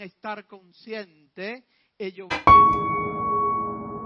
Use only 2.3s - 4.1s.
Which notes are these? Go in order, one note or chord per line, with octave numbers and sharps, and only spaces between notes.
C#6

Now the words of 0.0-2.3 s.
a estar conscientes, ellos